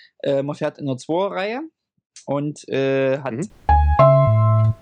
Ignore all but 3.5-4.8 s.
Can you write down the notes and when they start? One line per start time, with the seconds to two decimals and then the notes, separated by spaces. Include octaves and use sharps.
3.69 D2 G#5
3.99 C#3 E5 C6
4.27 A2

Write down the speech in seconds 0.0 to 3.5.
äh, man fährt in einer Zweierreihe und äh, hat mhm.